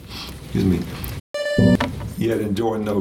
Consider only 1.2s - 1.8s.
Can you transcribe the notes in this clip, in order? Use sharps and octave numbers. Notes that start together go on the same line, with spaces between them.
D5
D5
A2 F#3 B3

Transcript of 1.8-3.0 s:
yet enjoy no